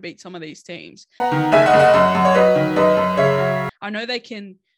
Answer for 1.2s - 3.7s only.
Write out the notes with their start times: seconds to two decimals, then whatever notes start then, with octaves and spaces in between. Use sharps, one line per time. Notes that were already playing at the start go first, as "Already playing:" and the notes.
Already playing: B3 F#5 A#5
1.31 D#3
1.52 F#1 E5 G#5
1.66 D#5 F#5
1.73 F#1
1.79 D#5 F#5
1.94 F#2
2.15 F#2
2.25 C#5
2.35 F#3 B4 D#5
2.55 D#3
2.76 F#2 B4 D#5
2.97 F#2
3.17 C#3 C#5 E5
3.38 F#3